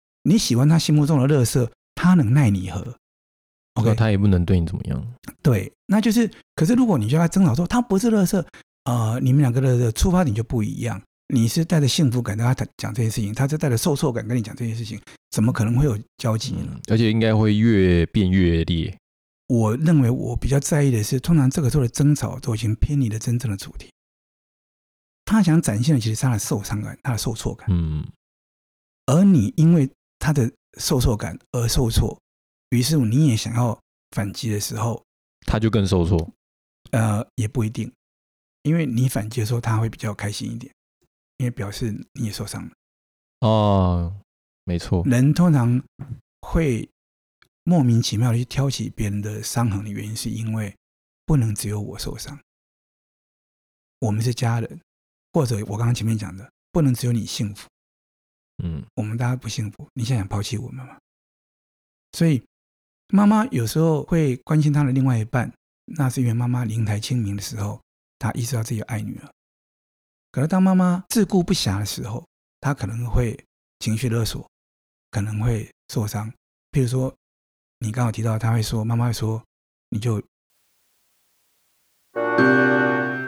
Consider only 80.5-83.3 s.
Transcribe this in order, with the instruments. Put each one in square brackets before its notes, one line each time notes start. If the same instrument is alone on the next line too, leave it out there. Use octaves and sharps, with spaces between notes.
[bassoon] A#2 [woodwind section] D4 F#4
[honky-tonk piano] C3 [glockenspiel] G6